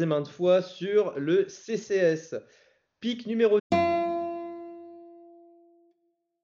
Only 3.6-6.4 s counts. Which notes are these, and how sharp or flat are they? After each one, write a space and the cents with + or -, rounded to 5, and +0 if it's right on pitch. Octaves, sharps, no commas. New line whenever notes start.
F4 -40